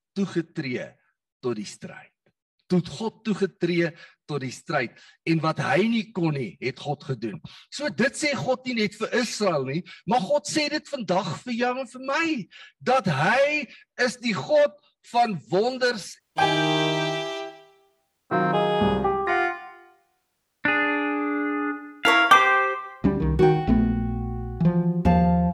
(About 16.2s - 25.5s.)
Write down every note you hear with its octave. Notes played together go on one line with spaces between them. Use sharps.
D#3 E4 G4 G5 G#5
D#3 F#3 C4 F4
G#4 D#5
C2
G4
F4 F#5 A#6
D4 G#4
E4 A#4 C#5 F5
G4 C5 G5 D6
D2 G3 C#4
C2 D#3
D#3 F#4 G5
A#1 A3 B3
E3 F3
D#2 F3 F5 A5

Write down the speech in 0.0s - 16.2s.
toegetree tot die stryd toe God toegetree tot die stryd en wat hy nie kon nie, het God gedoen. So dit sê God nie net vir Israel nie, maar God sê dit vandag vir jou en vir my dat hy is die God van wonders